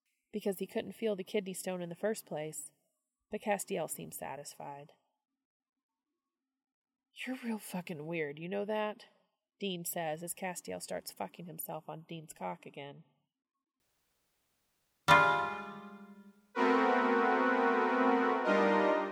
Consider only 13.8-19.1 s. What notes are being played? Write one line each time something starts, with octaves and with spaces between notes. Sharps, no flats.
G3 G#3 F4
A3 B3 C4 F#4 A#4 B4
G3 D4 D#4 F4 A#4 D#5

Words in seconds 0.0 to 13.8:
because he couldn't feel the kidney stone in the first place. But Castiel seems satisfied. You're real fucking weird, you know that? Dean says as Castiel starts fucking himself on Dean's cock again.